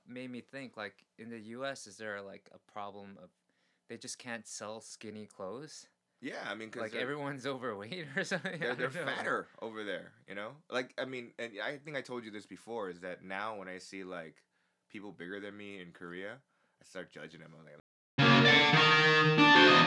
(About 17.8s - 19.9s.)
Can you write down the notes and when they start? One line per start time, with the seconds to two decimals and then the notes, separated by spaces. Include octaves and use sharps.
18.19 C#3 A#3
18.45 D5 F#5
18.73 D#3 A#4
19.38 D4
19.55 F#4 C5
19.67 E2 D#5